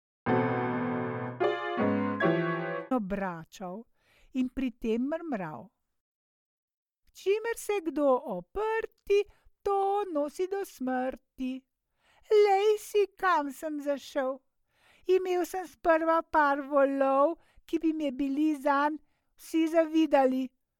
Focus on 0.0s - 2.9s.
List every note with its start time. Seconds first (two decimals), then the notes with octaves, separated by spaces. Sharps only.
0.26 A1 B2 C4 A4 F#5
1.40 F4 G#4 D5
1.77 G#2 G#3 B3 C#4
2.20 E3 F3 G4 C#5 E5 G#6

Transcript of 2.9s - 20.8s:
obračal in pri tem mrmral. Čimer se kdo oprti, to nosi do smrti. Lej si, kam sem zašel. Imel sem sprva par volov, ki bi mi bili zanj vsi zavidali,